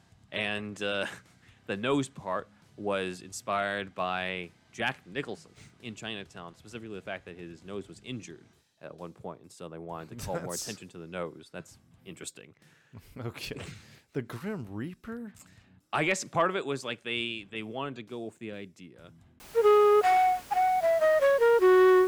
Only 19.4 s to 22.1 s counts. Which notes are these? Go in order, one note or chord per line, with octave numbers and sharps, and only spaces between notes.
A#4
G#4
F#5
G#5
F#5
E5
D#5
C#5
A#4
F#4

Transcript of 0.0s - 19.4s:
and uh, the nose part was inspired by Jack Nicholson in Chinatown, specifically the fact that his nose was injured at one point, and so they wanted to call more attention to the nose. That's interesting. Okay. The Grim Reaper? I guess part of it was like they they wanted to go with the idea